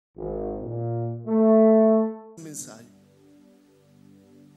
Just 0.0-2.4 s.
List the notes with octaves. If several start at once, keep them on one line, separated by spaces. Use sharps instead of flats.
G#1
A#2
A3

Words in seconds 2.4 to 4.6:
mensagem.